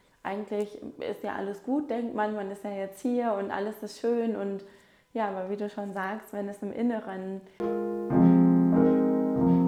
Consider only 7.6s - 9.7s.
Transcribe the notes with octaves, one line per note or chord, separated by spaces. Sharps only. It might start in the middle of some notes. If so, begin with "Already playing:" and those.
Already playing: G#3 F4 A#4
C3 F3 G#3 C4
G#3 C4 D#4 A#4
C3 F3 A#3